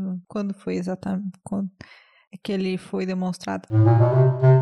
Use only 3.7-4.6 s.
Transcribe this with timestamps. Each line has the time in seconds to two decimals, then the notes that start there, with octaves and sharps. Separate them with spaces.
3.71 A2
3.85 A#2
3.99 B2
4.13 C3
4.42 C3